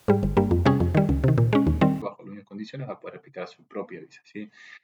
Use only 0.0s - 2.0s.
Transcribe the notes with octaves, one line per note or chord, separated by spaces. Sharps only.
G#2 G3
G1
G2 G3 A#3
F2
C3 G3 C#4 G#4
F2
D#3 G3
C#2
C3 D#3
A#2
G#3 C#4
D#2
D#3 G3 C4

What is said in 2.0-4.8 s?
bajo las mismas condiciones va a poder aplicar a su propia visa. ¿sí?